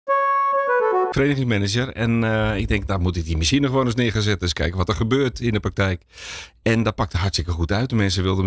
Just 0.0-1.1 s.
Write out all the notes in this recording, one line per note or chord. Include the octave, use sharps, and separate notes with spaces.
C#5
C#5
B4
A4
F#4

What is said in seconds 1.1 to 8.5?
verenigingsmanager. En ik denk, daar moet ik die machine gewoon eens neerzetten. Eens kijken wat er gebeurt in de praktijk. En dat pakte hartstikke goed uit. De mensen wilden